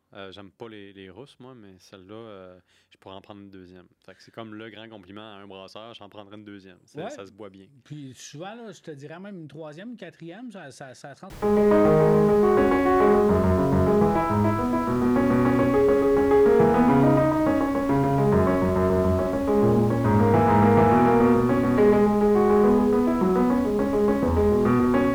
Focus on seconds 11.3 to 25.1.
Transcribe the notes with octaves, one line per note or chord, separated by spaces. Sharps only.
G#3
G#3
D#4
D#3
G#3
G#3
G#3
F#4
C#4
C#4
F#4
G#3
G#3
F#2
F#2
C#3
F#2
G#3
E3
E4
G#2
E4
B3
E4
B2
B2
C#4
B2
C#4
C#4
G#4
C#4
G#4
C#4
G#4
A#3
E3
B3
C#3
D#4
D#4
D#4
C#4
C#4
C#4
C#3
C#3
G#3
F#2
C#4
F#2
F#2
F#2
F#2
C#4
C#4
G#3
A#2
A#2
C#4
G#2
A#3
E3
G#2
A#3
E3
B2
A#3
B2
B2
C#4
B2
G#3
G#3
G#3
G#3
F#4
G#3
B3
G#4
B3
E4
F#3
B3
C#4
G#3
C#4
G#3
C#4
E2
G#3
B2
B2
B2
C#4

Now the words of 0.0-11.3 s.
Euh, j'aime pas les, les, rousses, moi, mais celle-là, euh, je pourrais en prendre une deuxième. c'est comme le grand compliment à un brasseur, j'en prendrais une deuxième. Ça se boit bien. Puis souvent, là, je te dirais même une troisième, une quatrième, ça, ça, ça trans...